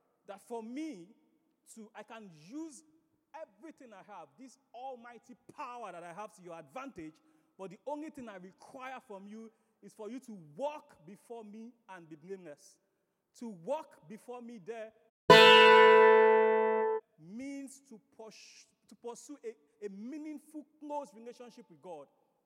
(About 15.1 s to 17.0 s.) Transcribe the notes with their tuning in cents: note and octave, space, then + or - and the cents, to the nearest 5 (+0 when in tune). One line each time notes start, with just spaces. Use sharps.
A3 +0 B4 +0